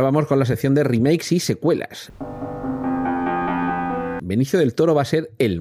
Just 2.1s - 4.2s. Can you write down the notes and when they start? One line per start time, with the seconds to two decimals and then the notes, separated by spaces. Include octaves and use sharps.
2.21 G1
2.42 G1
2.63 C3
2.84 F2
3.05 F2
3.26 F2
3.47 F2
3.68 F2
3.89 B3